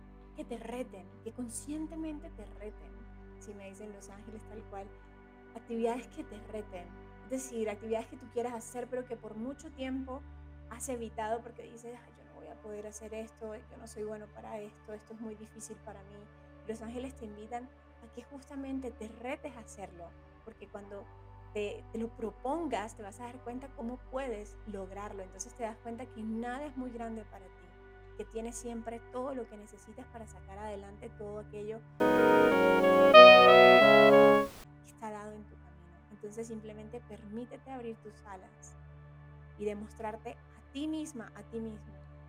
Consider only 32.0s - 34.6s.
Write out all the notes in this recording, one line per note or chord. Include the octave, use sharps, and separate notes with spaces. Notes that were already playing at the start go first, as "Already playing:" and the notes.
Already playing: F#2 C#3 G#3 B3 D#4
A#4
G#2 F#3 C#4
C#5
B2 F#3 B3 D#5
E5
C#3 G#3 C#4
C#5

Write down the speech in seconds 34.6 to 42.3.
que está dado en tu. Entonces simplemente permítete abrir tus alas y demostrarte a ti misma, a ti mismo,